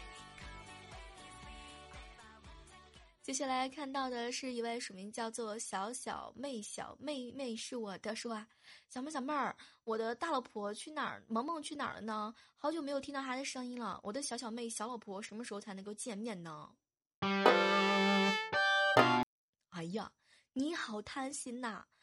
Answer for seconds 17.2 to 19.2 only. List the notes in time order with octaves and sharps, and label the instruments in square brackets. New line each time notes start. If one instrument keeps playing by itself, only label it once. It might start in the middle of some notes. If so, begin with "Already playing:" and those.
[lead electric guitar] G3
[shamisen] F3 B4 [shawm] A4
[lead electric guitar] D5 [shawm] G5
[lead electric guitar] B2 [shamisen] D4 F4 [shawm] F5